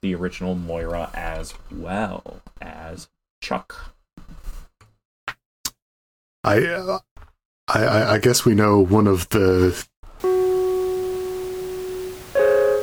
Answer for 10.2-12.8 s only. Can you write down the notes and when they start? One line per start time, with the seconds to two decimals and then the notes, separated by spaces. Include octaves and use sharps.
10.24 F#4
12.35 G#4 C5 C#5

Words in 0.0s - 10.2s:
the original Moira as well as Chuck. I, uh, I, I, I guess we know one of the